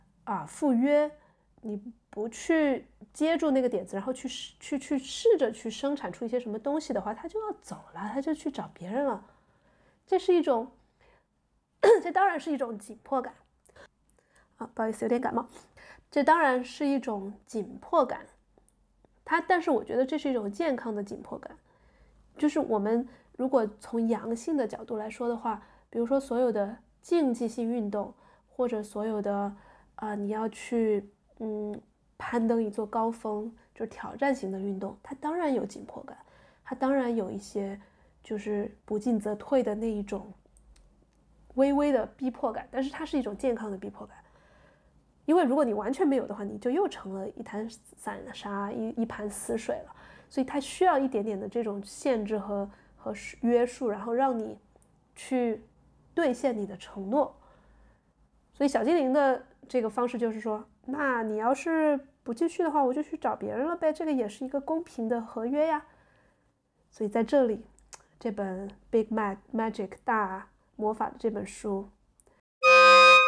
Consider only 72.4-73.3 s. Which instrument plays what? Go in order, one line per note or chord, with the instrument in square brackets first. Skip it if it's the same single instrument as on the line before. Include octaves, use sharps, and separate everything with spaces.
[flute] C5 [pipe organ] D#6